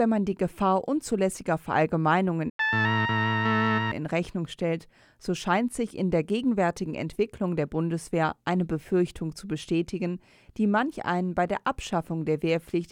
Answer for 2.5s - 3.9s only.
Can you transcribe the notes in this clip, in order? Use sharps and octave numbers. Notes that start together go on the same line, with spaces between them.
A5
A2
A#5
A2
A3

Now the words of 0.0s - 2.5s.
wenn man die Gefahr unzulässiger Verallgemeinungen